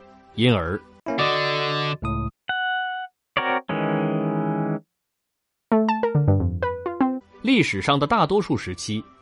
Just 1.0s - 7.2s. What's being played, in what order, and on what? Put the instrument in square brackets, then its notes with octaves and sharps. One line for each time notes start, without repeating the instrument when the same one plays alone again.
[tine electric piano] A#3 C#4 E4
[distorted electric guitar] D3 [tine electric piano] F#4 D5 D#5
[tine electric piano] C#2 A2 D#6
[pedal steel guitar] F#5
C4 F#4 A#4 C#5 D5
D#3 E3 G#3 C#4
[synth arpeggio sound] A3
A5
A#4
D3
G2
F2
B4
F4
C4